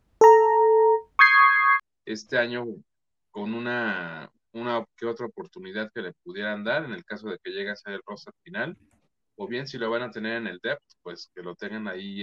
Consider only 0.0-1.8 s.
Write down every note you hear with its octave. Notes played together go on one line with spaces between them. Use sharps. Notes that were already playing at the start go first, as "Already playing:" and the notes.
A4 A#5
C#6 D#6 G6 G#6 C7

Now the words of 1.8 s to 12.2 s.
este año con una, una que otra oportunidad que le pudieran dar en el caso de que llegue a ser el roster final. O bien si lo van a tener en el depth, pues que lo tengan ahí